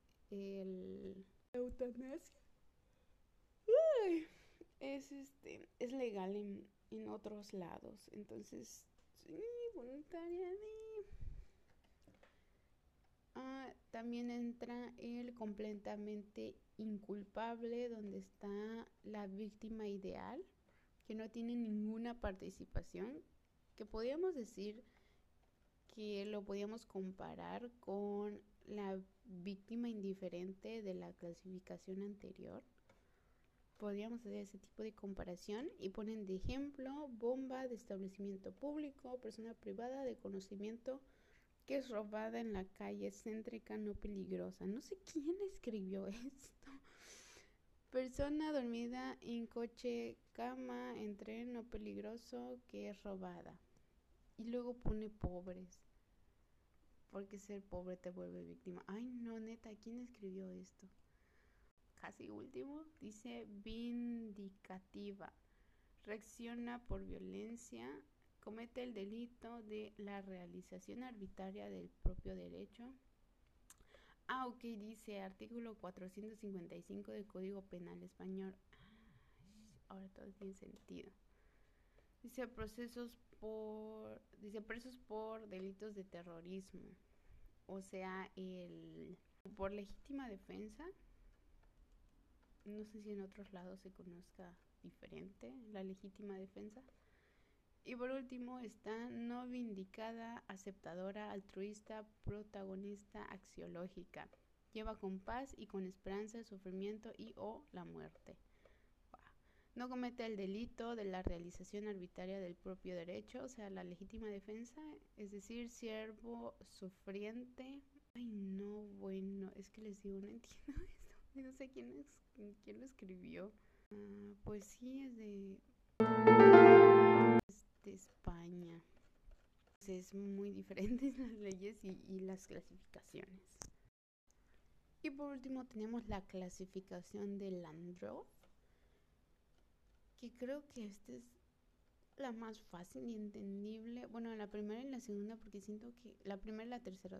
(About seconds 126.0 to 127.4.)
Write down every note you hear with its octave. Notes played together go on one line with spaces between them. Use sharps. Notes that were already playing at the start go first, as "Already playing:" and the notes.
Already playing: A#2 A3 A4
A#2 A4
G4
F4
G4
A3
A#2